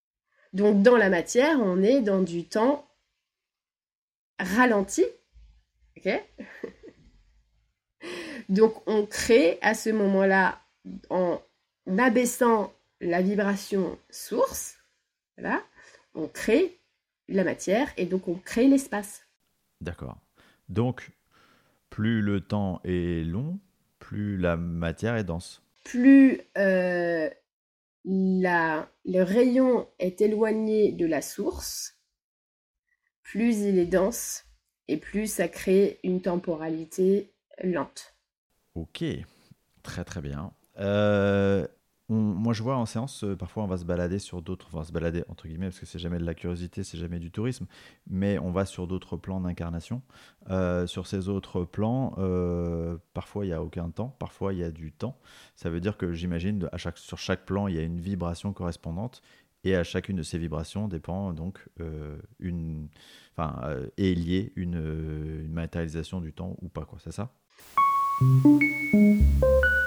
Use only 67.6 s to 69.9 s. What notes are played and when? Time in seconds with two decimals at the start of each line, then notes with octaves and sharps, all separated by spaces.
67.78 C#6
68.21 C3
68.45 D4
68.61 C#7
68.93 G#3
69.20 C#2
69.43 C5
69.63 F#6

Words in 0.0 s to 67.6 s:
Donc dans la matière, on est dans du temps ralenti. ok? Donc on crée à ce moment-là, en abaissant la vibration source, voilà, on crée la matière et donc on crée l'espace. D'accord. Donc, plus le temps est long, plus la matière est dense. Plus euh, le rayon est éloigné de la source, plus il est dense et plus ça crée une temporalité lente. Ok, très très bien. Euh, moi, je vois en séance, euh, parfois on va se balader sur d'autres, enfin se balader entre guillemets, parce que c'est jamais de la curiosité, c'est jamais du tourisme, mais on va sur d'autres plans d'incarnation. Euh, sur ces autres plans, euh, parfois il n'y a aucun temps, parfois il y a du temps. Ça veut dire que j'imagine, chaque, sur chaque plan, il y a une vibration correspondante, et à chacune de ces vibrations dépend donc une, enfin, est liée une, une matérialisation du temps ou pas, quoi, c'est ça?